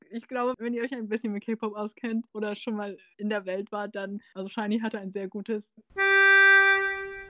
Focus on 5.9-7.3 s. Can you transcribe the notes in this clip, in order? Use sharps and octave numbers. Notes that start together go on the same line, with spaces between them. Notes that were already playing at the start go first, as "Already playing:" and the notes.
G4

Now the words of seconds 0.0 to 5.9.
Ich glaube, wenn ihr euch ein bisschen mit K-Pop auskennt oder schon mal in der Welt wart, dann, also Shiny hatte ein sehr gutes,